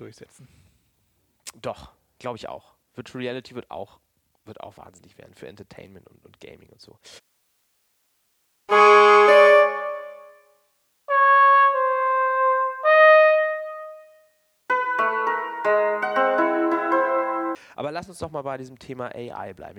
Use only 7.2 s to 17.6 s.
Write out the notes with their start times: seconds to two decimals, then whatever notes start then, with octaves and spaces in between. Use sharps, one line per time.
8.71 G#3 G#4 C#6
9.27 C#5 D5
11.10 C#5
11.75 C5
12.84 D#5
14.70 B4
14.98 A3
15.27 A#4
15.64 G#3
16.02 F#5
16.16 C4
16.38 E4
16.71 E4
16.92 C5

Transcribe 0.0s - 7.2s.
durchsetzen. Doch, glaube ich auch. Virtual Reality wird auch, wird auch wahnsinnig werden für Entertainment und, und Gaming und so.